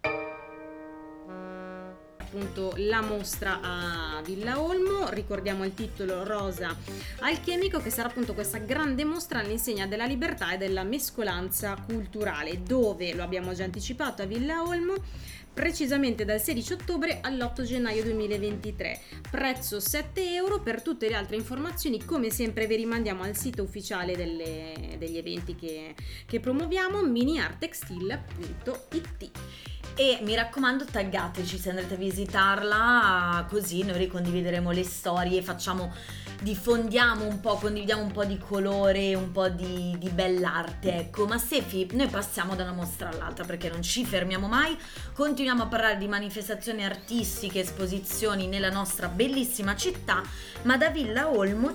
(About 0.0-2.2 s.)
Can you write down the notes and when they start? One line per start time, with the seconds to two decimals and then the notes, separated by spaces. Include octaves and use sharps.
0.04 D#3 D#4 A4 D5 D#5 D7
1.27 F#3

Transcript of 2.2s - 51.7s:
è appunto la mostra a Villa Olmo. Ricordiamo il titolo Rosa Alchemico che sarà appunto questa grande mostra all'insegna della libertà e della mescolanza culturale dove, lo abbiamo già anticipato a Villa Olmo, precisamente dal 16 ottobre all'8 gennaio 2023. Prezzo 7 euro. Per tutte le altre informazioni, come sempre, vi rimandiamo al sito ufficiale delle, degli eventi che, che promuoviamo, miniartextil.it. E mi raccomando, taggateci se andrete a visitarla, così noi ricondivideremo le storie, facciamo diffondiamo un po', condividiamo un po' di colore, un po' di, di bell'arte, ecco. Ma Sefi, noi passiamo da una mostra all'altra perché non ci fermiamo mai, continuiamo a parlare di manifestazioni artistiche, esposizioni nella nostra bellissima città, ma da Villa Olmo